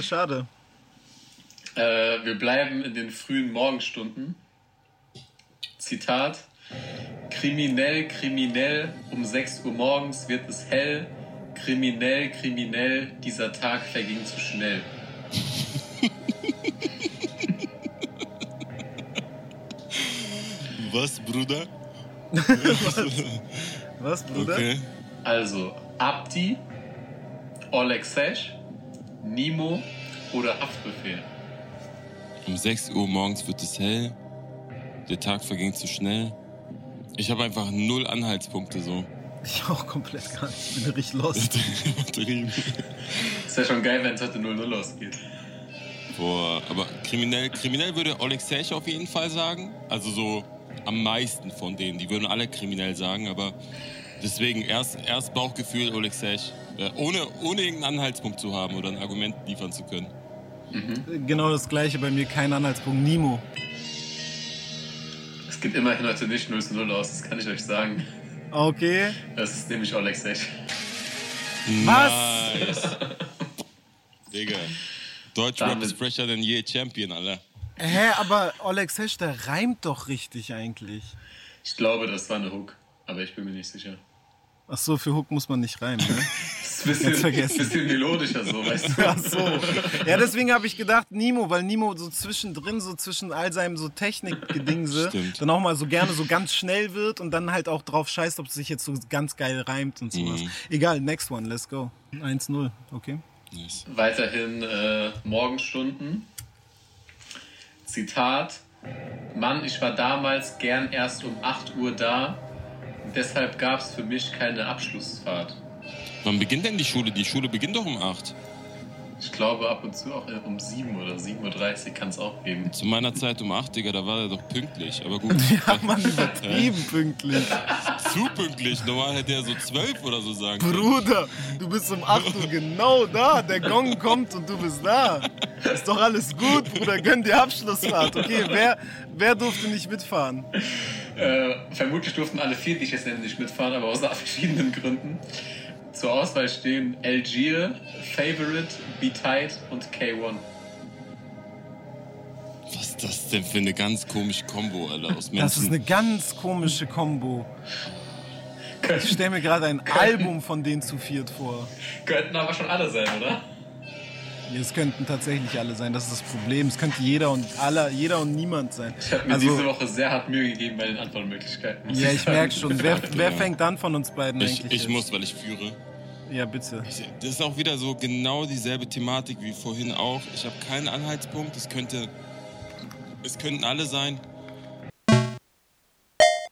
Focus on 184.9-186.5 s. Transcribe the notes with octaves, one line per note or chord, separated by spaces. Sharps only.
B2 A3
D#5 F5